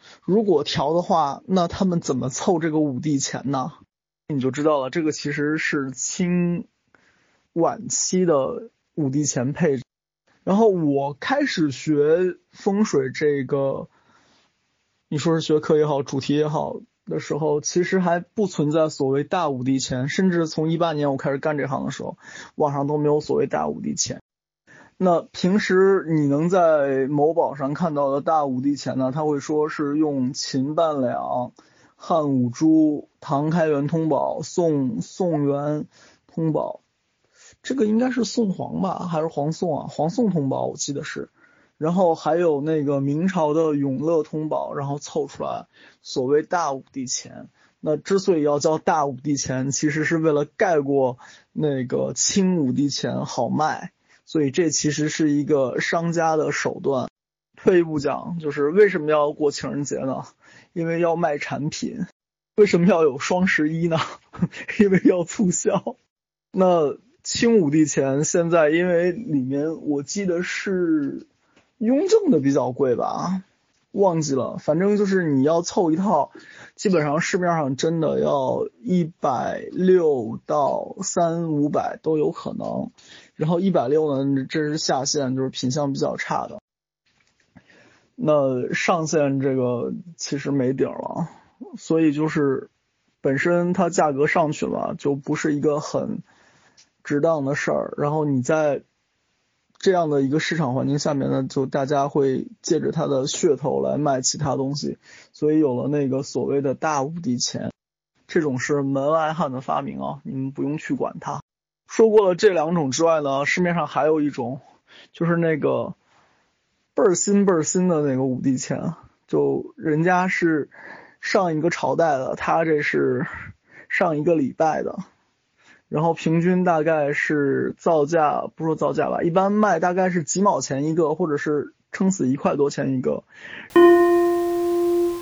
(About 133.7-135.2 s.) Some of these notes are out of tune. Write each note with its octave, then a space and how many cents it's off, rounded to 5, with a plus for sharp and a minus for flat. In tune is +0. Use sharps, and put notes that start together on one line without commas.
F4 -10